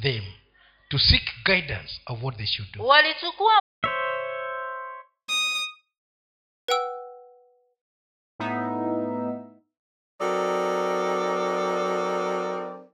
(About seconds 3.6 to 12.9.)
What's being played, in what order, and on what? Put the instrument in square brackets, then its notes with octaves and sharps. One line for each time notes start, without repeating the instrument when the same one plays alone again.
[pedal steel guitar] C5 C#5 E5
[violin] D#6
[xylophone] B4 F#5 G5 E6
[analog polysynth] A2 B3 D#4 E5
[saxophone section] F#3 C4 D#4 A4 A#4 D5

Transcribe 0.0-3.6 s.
them to seek guidance of what they should do. Walichukua